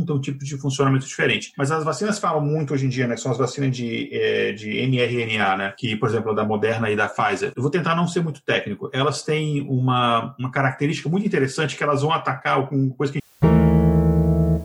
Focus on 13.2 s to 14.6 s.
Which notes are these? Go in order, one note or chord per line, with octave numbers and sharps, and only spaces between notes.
D#2 E3 A3 A#4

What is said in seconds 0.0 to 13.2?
tem um tipo de funcionamento diferente. Mas as vacinas falam muito hoje em dia, né, são as vacinas de, é, de mRNA, né, que, por exemplo, da Moderna e da Pfizer. Eu vou tentar não ser muito técnico. Elas têm uma, uma característica muito interessante que elas vão atacar com coisa que a